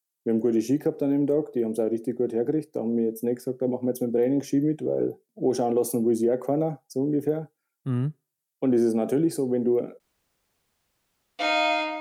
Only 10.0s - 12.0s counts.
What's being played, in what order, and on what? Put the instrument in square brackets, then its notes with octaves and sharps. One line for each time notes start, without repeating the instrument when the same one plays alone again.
[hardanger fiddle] D#4 [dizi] F5